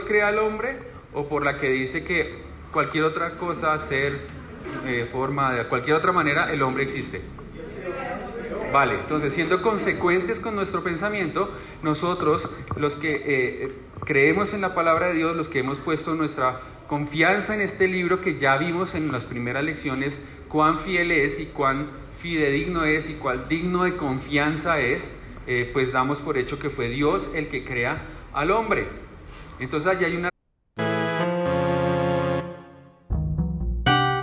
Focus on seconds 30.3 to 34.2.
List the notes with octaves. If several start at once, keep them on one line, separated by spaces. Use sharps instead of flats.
A2 E3 G#4 B4
F3
F2 C#3
G1 C#2 D#3
C#2 E3 F#3
A#1
C3 D4 G4 F#5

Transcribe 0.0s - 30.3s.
crea al hombre o por la que dice que cualquier otra cosa, ser, eh, forma, de cualquier otra manera, el hombre existe? Vale, entonces siendo consecuentes con nuestro pensamiento, nosotros, los que eh, creemos en la palabra de Dios, los que hemos puesto nuestra confianza en este libro que ya vimos en las primeras lecciones, cuán fiel es y cuán fidedigno es y cuán digno de confianza es, eh, pues damos por hecho que fue Dios el que crea al hombre. Entonces allí hay una